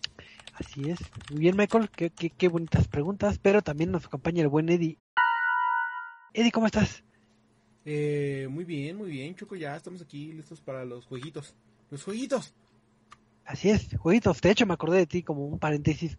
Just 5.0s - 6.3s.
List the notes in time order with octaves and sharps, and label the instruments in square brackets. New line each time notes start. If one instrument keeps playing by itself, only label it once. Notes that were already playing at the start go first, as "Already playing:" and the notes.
[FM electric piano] A#5 B5 F6 F#6